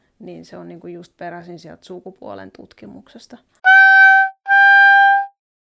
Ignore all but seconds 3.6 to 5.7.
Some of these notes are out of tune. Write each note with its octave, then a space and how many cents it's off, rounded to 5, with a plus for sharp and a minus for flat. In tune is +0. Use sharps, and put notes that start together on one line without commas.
G5 -25
G5 +20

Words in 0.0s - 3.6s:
niin se on niinku just peräisin sieltä sukupuolen tutkimuksesta.